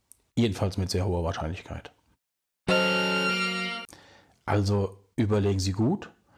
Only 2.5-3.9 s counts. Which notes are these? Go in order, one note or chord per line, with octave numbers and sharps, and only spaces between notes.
F#3 C#4 F#4 A4 C5 D#5 F6
A#3